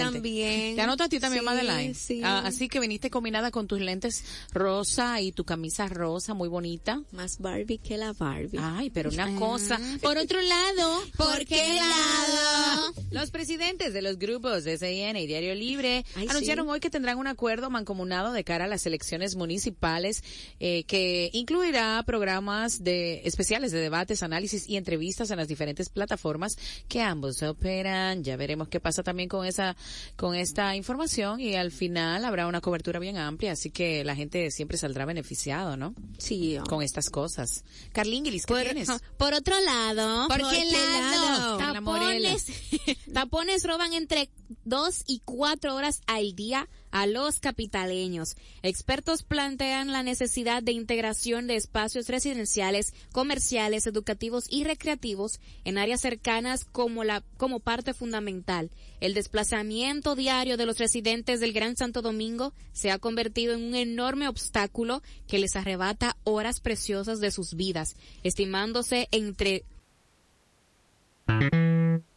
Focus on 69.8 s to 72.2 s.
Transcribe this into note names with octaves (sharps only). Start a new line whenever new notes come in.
A2
C#3
E3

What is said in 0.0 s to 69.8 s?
también. Te anoto a ti también, Sí, Madeline. sí. Ah, así que viniste combinada con tus lentes rosa y tu camisa rosa, muy bonita. Más Barbie que la Barbie. Ay, pero una cosa. Por otro lado, ¿Por qué lado? Los presidentes de los grupos SIN y Diario Libre Ay, anunciaron sí. hoy que tendrán un acuerdo mancomunado de cara a las elecciones municipales eh, que incluirá programas de especiales de debates, análisis y entrevistas en las diferentes plataformas que ambos operan. Ya veremos qué pasa también con esa con esta información y al final habrá una cobertura bien amplia, así que la gente siempre saldrá beneficiado, ¿no? Sí. Con estas cosas. Carlinguilis, ¿qué Por, tienes? por otro lado, ¿Por qué lado? En la Morela. tapones, tapones roban entre dos y cuatro horas al día a los capitaleños. Expertos plantean la necesidad de integración de espacios residenciales, comerciales, educativos y recreativos en áreas cercanas como la como parte fundamental. El desplazamiento diario de los residentes del Gran Santo Domingo se ha convertido en un enorme obstáculo que les arrebata horas preciosas de sus vidas, estimándose entre